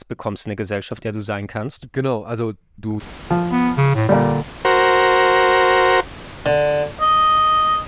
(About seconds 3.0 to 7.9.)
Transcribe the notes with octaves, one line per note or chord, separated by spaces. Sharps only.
F3
B3
C#3
A2
A#2 D3 G3
F#4 A#4 C5
D3
D#5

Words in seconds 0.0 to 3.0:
bekommst in der Gesellschaft, der du sein kannst. Genau, also du,